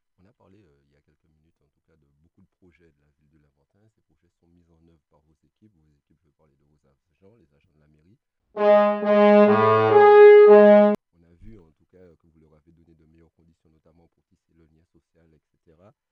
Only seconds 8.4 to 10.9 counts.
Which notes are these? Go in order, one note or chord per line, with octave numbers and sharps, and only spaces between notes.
G#3
G#3
A2
G#4
G#3